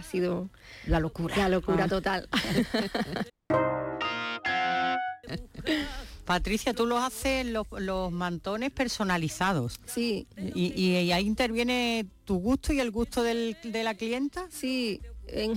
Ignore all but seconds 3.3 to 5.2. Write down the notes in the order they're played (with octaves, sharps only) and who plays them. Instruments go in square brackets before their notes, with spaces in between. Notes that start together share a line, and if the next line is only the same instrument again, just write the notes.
[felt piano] C2 [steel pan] D#4 C5
[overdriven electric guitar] F4 A#4 [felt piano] D#6
[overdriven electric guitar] C4 F4 [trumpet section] F#5 [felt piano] G#6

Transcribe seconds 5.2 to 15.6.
Patricia, tú los haces los, los mantones personalizados. Sí. Y, y- y ahí interviene tu gusto y el gusto del- de la clienta. Sí, en